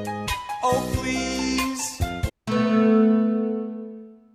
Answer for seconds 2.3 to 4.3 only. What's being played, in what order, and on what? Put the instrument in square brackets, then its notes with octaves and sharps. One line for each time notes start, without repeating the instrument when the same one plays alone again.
[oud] A3 B3